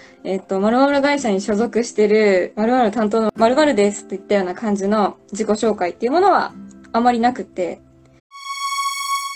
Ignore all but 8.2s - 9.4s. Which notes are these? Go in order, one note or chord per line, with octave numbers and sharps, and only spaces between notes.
C#6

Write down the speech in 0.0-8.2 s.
えっと、〇〇会社に所属してる、〇〇担当の〇〇ですといったような感じの自己紹介っていうものはあまりなくって、